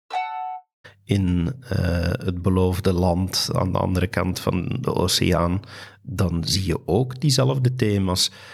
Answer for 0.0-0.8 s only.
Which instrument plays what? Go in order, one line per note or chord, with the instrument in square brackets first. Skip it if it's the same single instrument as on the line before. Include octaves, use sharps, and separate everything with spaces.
[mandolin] F#5 G5 A5 E6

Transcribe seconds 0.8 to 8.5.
in eh, het beloofde land aan de andere kant van de oceaan, dan zie je ook diezelfde thema's.